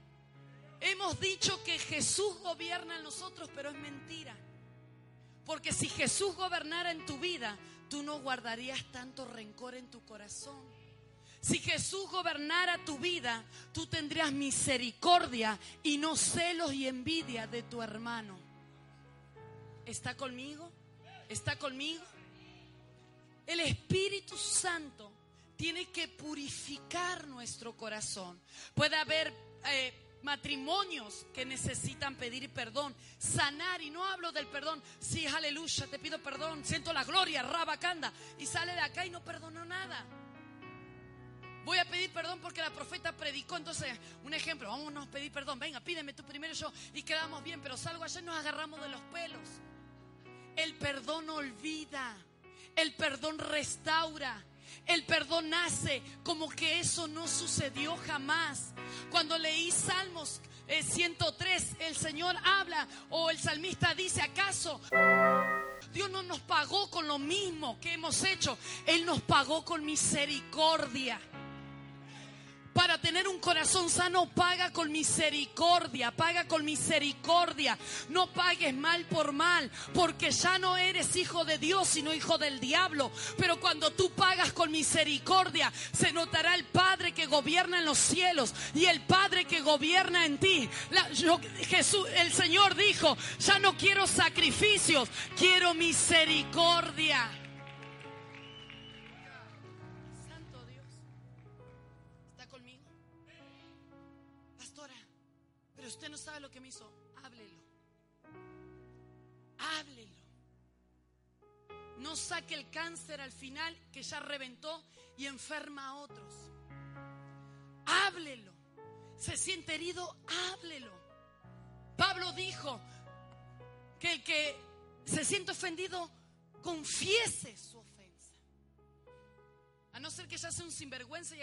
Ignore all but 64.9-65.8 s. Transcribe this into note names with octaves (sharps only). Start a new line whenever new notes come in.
C3 F#3 C4 E5
D#5